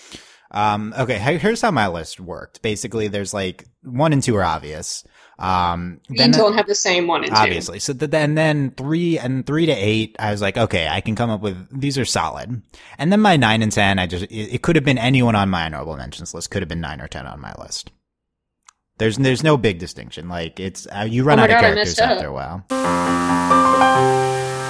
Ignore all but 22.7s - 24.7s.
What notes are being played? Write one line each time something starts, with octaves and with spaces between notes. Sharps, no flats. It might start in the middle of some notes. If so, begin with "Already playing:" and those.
Already playing: C4 D6
F2
F2
F2
C4 D6
C6
C4
G5
C3